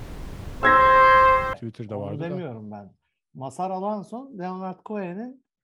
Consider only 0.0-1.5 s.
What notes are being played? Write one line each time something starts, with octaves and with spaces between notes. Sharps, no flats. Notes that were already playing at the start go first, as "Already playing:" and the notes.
G4 C5 E6 G#6 A#6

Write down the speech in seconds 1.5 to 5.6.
Twitter'da Onu vardı da. demiyorum ben. Mazhar Alanson, Leonard Cohen'in